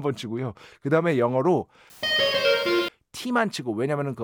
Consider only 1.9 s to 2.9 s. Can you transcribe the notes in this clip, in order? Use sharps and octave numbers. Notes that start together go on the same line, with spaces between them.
D#5
C#5
C5
A#4
F4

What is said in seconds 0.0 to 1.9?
번 치고요. 그다음에 영어로